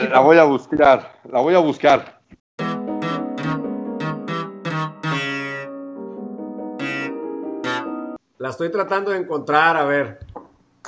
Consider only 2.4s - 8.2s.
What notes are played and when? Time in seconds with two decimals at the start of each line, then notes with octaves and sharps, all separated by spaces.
2.59 E3 G#3 B3
2.87 B3 D#4
3.02 E3
3.10 C#4
3.15 B3 D#4
3.38 C#3
3.43 D#3 A#3 C#4
3.60 C#4
3.64 G#3 B3
3.85 A#3 C#4
4.00 D#3
4.06 G#3
4.27 E3 G3
4.65 E3
4.70 D#3
5.03 D#3
5.11 C#3
5.95 G3 A#3
6.16 G#3 B3
6.38 B3 D#4
6.58 B3 D#4
6.79 C#3 E4 G#4
7.01 G4 A#4
7.14 A#4
7.22 E4 G#4
7.43 D#4 G4
7.63 B2 C#4 E4
7.86 B3 D#4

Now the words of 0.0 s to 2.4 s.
La voy a buscar, la voy a buscar.